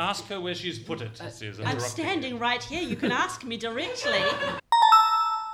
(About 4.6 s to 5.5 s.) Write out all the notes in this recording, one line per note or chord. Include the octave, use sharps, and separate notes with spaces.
A#5
A5
E6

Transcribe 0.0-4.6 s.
Ask her where she's put it, he says, I'm standing you. right here. You can ask me directly.